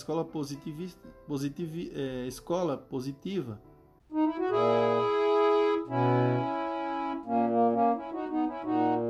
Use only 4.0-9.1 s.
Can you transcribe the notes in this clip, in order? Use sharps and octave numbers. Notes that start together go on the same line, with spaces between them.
D#4
E4
F#4
A#2 E4 G#4
B2 C#4 E4
A#2 A#3 C#4
A#3
A#3 C#4
C#4 E4
D#4 F#4
B3 D#4
C#4 E4
A#2 D#4 F#4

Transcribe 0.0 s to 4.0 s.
escola positivista, positiv, é, escola positiva